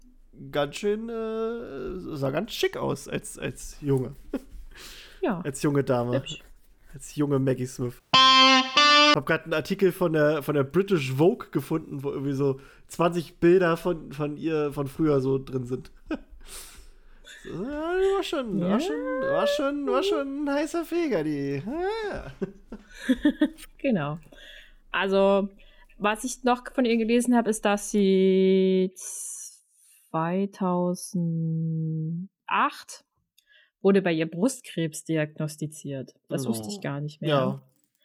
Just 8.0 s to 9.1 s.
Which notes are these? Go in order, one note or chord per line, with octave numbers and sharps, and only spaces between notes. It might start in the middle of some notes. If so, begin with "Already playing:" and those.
C4
D4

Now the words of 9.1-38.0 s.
Hab gerade einen Artikel von der, von der British Vogue gefunden, wo irgendwie so 20 Bilder von, von ihr von früher so drin sind. war schon, war schon, war schon, war schon ein heißer Feger, die. Genau. Also, was ich noch von ihr gelesen habe, ist, dass sie 2008 wurde bei ihr Brustkrebs diagnostiziert. Das oh. wusste ich gar nicht mehr. Ja.